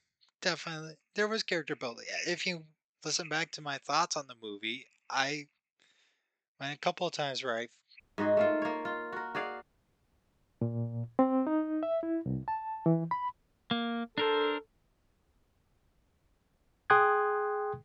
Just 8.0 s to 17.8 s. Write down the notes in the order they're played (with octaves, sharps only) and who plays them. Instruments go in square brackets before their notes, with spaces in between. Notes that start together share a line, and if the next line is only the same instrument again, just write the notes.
[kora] G#2 D#4 F#4 G#4
A3 A#3 F4
A#3 C#5
F4
F#4 A#4
F#4 G#4 D5 F5
[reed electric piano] A#2
C4
D#4
E5
E4
C2
A5
E3
B5
[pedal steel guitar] A#3
[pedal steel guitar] D4 A#4 C5 [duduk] A4
[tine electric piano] G#4 G5 C6 D#6 F#6 G#6